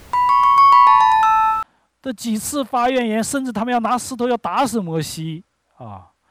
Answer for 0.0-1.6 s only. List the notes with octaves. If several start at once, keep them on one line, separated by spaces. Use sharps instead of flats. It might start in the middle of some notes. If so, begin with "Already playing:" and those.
B5
C#6
C#6
C#6
B5
A5
A5
A5
E6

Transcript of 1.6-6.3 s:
这几次发怨言，甚至他们要拿石头要打死摩西啊。